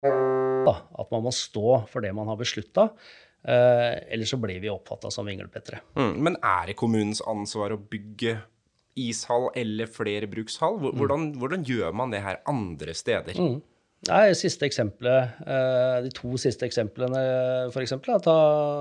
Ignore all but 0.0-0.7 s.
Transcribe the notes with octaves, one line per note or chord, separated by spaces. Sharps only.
C#3
C3